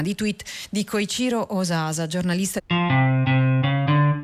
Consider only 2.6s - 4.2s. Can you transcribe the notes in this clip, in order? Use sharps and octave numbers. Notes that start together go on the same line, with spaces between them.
F3
C3
C3
C#3
D3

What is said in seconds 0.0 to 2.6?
di tweet, di Koichiro Osasa, giornalista